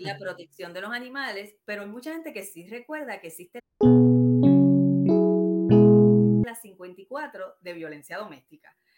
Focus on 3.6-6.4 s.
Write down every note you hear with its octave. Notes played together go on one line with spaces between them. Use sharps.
B2 B3 G#4
C#3 F#3 C#4
F#3 E4 G#4
B2 G#3 E4 G#4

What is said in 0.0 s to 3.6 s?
y la protección de los animales, pero hay mucha gente que sí recuerda que existe